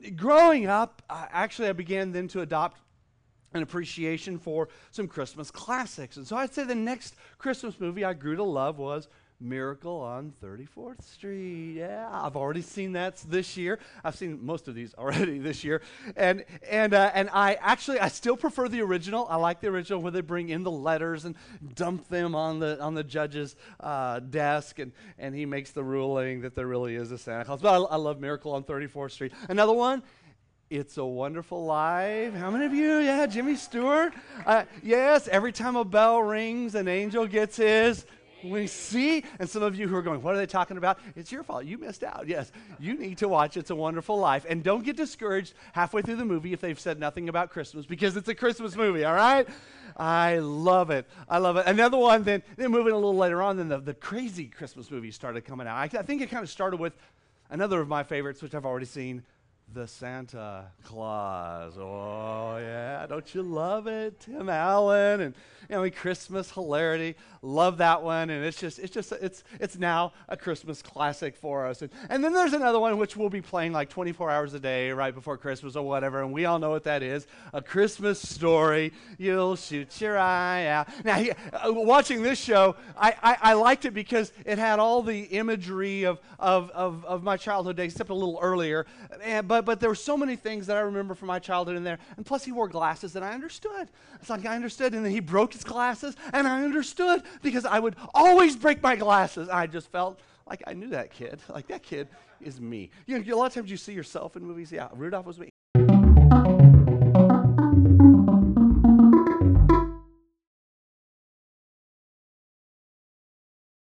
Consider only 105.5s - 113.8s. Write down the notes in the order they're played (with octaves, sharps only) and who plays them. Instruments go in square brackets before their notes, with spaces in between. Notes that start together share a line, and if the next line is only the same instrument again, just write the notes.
[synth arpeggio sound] B2
G3
D2
D3
B3
F#3
C#3
E2
B2
B2
F#3
B3
B2
D4
F#2
F#2
C#4
G3
G3
B1
A#3
A#1
A#3
A#3
E4
E4
F#2
G1
E4